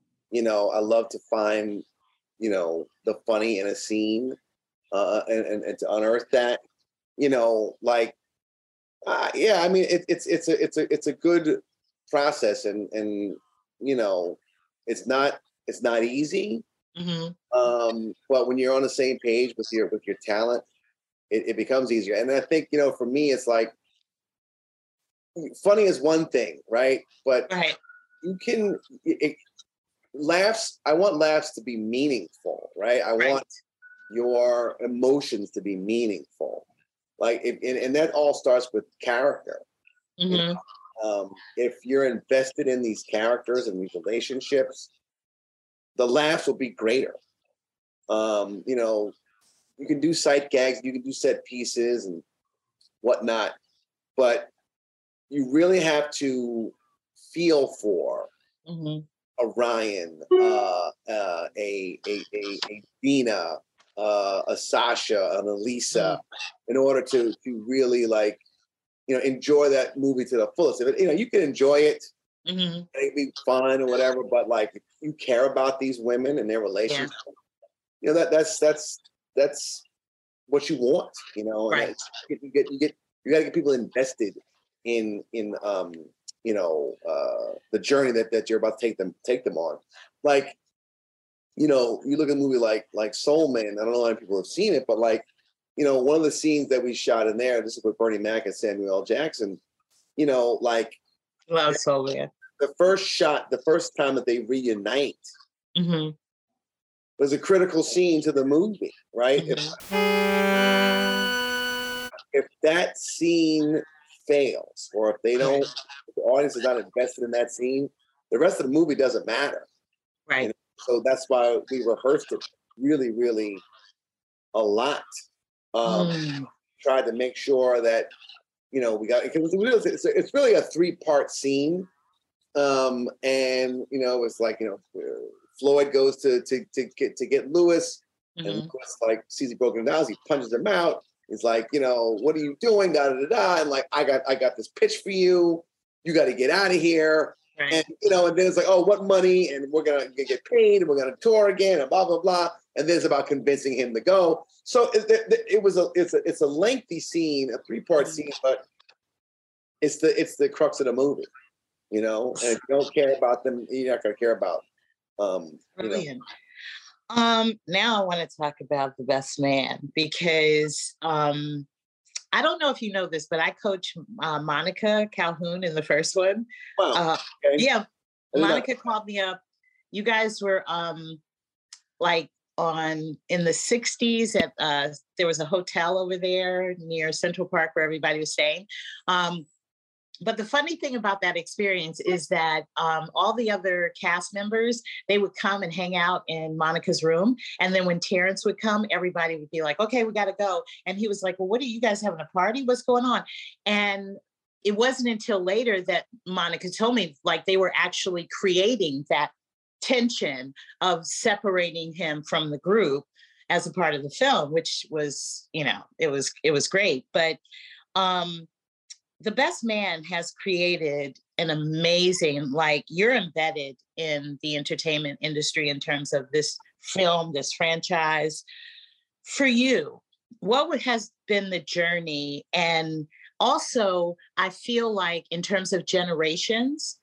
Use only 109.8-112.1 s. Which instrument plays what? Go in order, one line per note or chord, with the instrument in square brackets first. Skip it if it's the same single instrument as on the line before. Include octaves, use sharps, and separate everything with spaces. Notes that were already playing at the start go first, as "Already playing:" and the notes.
[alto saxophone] G3 [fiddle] G#4
[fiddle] B3 F#6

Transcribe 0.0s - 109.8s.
you know, I love to find, you know, the funny in a scene uh, and, and, and to unearth that. You know, like uh, yeah, I mean, it, it's it's a it's a it's a good process, and and you know, it's not it's not easy. Mm-hmm. Um, but when you're on the same page with your with your talent, it, it becomes easier. And I think you know, for me, it's like funny is one thing, right? But right. you can it, laughs. I want laughs to be meaningful, right? I Right. want your emotions to be meaningful, like, and, and that all starts with character. Mhm. Um, if you're invested in these characters and these relationships, the laughs will be greater. Um, you know, you can do sight gags, you can do set pieces and whatnot, but you really have to feel for Mhm. a Ryan, uh, uh, a, a, a, a Dina, uh, a Sasha, an Elisa, in order to to really like, you know, enjoy that movie to the fullest. If it, you know, you can enjoy it, Mhm. it be fun or whatever, but like, if you care about these women and their relationship. You know that that's that's that's what you want. You know, Right. you get you get you get you got to get people invested in in um you know uh the journey that that you're about to take them take them on like you know you look at a movie like like Soul Men i don't know how many people have seen it but like you know one of the scenes that we shot in there this is with bernie mac and samuel L. jackson you know like Soul Men. the first shot the first time that they reunite hmm was a critical scene to the movie right if,